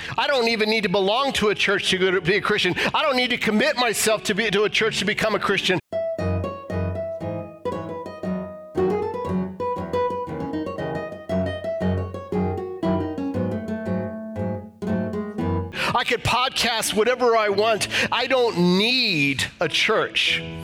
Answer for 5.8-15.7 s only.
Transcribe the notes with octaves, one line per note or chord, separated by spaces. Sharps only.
E5
F#2 C#3 E3 D#5
C#5
F#2 C#3 E3 D#5
E5
G#2 E3 D#5
B4
G#2 E3 C#5
B4
D#5
E2 D#3 F#3 D#5
E2 D#3 F#3 F#4
G#4
A4
B4
E2 C#3 F#3 C#5
B4
E2 C#3 F#3 C#5
B4
B4
D#2 C#3 E3
C#4
D#4
C#5
D#2 C#3 E3 D#5
D#5
D#5
F#2 C#3 F#3 E5
D#5
E5
F#2 C#3 F#3 D#5
C#5
C#5
F#2 D#3 F#3 G#4
F#4
F#2 D#3 F#3 E4
D#4
C#4
G#2 F#3 B3
A3
A3
G#2 F#3
G#2 F#3
G#3
G#2 F#3 A3
G#3
F#2 E3 B3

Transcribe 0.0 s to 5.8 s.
I don't even need to belong to a church to, to be a Christian. I don't need to commit myself to, be, to a church to become a Christian.